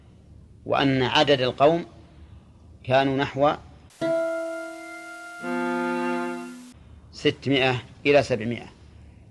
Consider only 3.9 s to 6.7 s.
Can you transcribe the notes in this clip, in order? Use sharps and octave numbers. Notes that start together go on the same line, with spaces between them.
E4 F5
F3 B3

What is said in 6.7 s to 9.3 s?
ستمائة إلى سبعمائة.